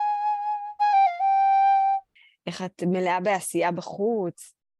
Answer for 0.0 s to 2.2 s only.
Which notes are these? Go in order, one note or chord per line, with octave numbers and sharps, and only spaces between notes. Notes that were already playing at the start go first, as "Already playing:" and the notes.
Already playing: G#5
G#5
G5
F5
G5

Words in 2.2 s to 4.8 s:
איך את מלאה בעשייה בחוץ,